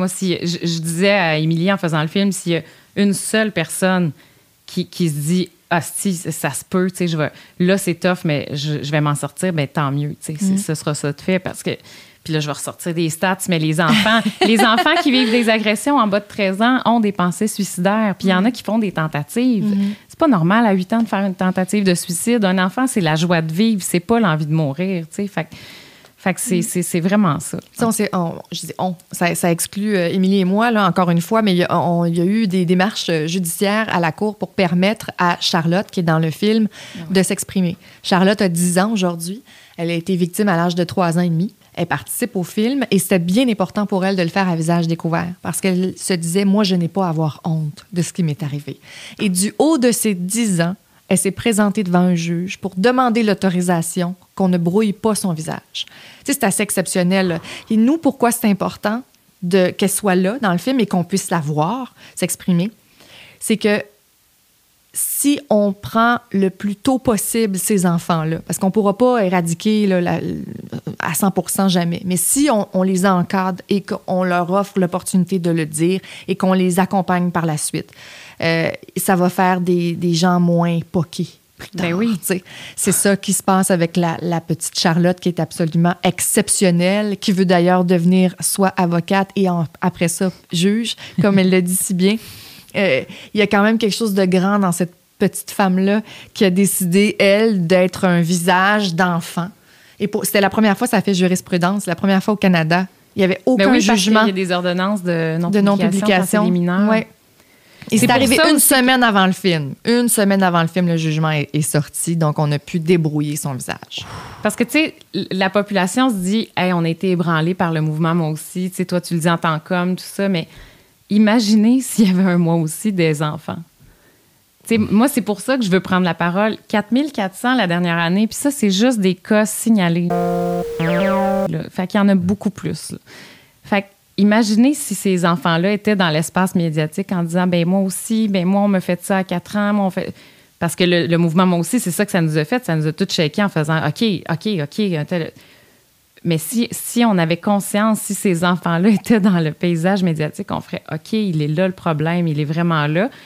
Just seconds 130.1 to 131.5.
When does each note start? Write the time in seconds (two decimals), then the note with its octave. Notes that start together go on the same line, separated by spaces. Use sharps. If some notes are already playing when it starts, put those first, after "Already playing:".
Already playing: F3 A#4
130.80 E3
130.87 F3 D5
131.00 G3 C#5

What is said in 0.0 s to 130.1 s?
Moi, si je, je disais à Émilie en faisant le film, s'il y a une seule personne qui, qui se dit ah si ça se peut, tu sais, je vais là c'est tough, mais je, je vais m'en sortir, ben tant mieux, tu sais, ce sera ça de fait parce que puis là je vais ressortir des stats, mais les enfants, les enfants qui vivent des agressions en bas de 13 ans ont des pensées suicidaires, puis il y en a qui font des tentatives. C'est pas normal à 8 ans de faire une tentative de suicide. Un enfant, c'est la joie de vivre, c'est pas l'envie de mourir, tu sais. Fait, que- fait que c'est- c'est vraiment ça. On on- je dis on, ça, ça exclut euh, Émilie et moi, là, encore une fois, mais il y, a, on- il y a eu des démarches euh, judiciaires à la Cour pour permettre à Charlotte, qui est dans le film, de s'exprimer. Charlotte a 10 ans aujourd'hui. Elle a été victime à l'âge de 3 ans et demi. Elle participe au film et c'était bien important pour elle de le faire à visage découvert parce qu'elle se disait, moi, je n'ai pas à avoir honte de ce qui m'est arrivé. Et du haut de ses 10 ans, elle s'est présentée devant un juge pour demander l'autorisation qu'on ne brouille pas son visage. C'est assez exceptionnel. Et nous, pourquoi c'est important de qu'elle soit là dans le film et qu'on puisse la voir s'exprimer, c'est que si on prend le plus tôt possible ces enfants-là, parce qu'on ne pourra pas éradiquer là, la- à 100% jamais, mais si on, on les encadre et qu'on leur offre l'opportunité de le dire et qu'on les accompagne par la suite, euh, ça va faire des, des gens moins poqués. Ben oui. C'est ça qui se passe avec la, la petite Charlotte qui est absolument exceptionnelle, qui veut d'ailleurs devenir soit avocate et en- après ça juge, comme elle le dit si bien. Euh, il y a quand même quelque chose de grand dans cette petite femme-là qui a décidé, elle, d'être un visage d'enfant. Et c'était la première fois ça fait jurisprudence, la première fois au Canada. Il n'y avait aucun Ben oui, parce jugement qu'il y a des ordonnances de de non-publication. des mineurs. Ouais. Et C'est arrivé une semaine avant le film. Une semaine avant le film, le jugement est, est sorti, donc on a pu débrouiller son visage. Parce que, tu sais, la population se dit, hey, on a été ébranlé par le mouvement, moi aussi. Tu sais, toi, tu le dis en tant qu'homme, tout ça, mais imaginez s'il y avait un moi aussi des enfants. Moi, c'est pour ça que je veux prendre la parole. 4400 la dernière année, puis ça, c'est juste des cas signalés.